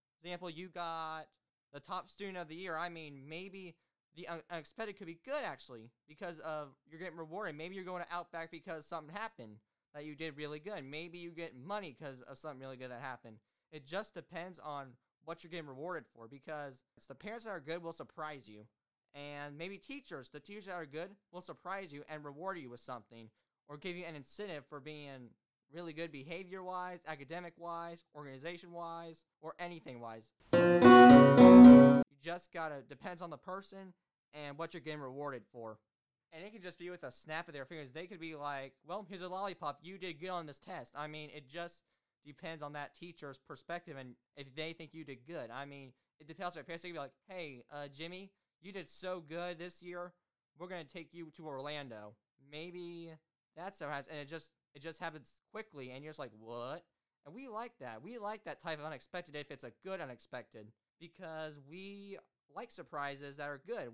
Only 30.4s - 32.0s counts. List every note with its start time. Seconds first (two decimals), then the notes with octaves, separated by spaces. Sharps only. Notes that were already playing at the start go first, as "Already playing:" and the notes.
30.53 F3
30.82 B3 F#4
31.09 C#3
31.37 F#3 B3
31.64 C#3